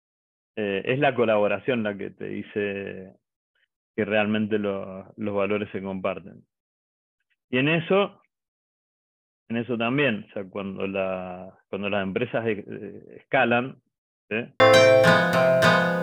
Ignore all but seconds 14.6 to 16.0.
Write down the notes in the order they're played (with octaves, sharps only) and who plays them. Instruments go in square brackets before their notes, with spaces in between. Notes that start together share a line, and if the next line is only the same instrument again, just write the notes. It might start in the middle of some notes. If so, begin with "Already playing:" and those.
Already playing: [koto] A2 A3 C4 F5
C3 G5
F3 G#3 B3
C3
F3 G#3 B3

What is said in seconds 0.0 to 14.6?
eh, es la colaboración la que te dice que realmente los valores se comparten. Y en eso, en eso también, o sea, cuando, cuando las empresas eh, escalan,